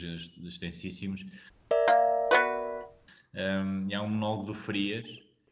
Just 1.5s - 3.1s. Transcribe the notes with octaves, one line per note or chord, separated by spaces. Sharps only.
A#4 D5 E5
A#3
B3 F#4 B4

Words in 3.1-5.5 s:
Um, e há um monólogo do Frias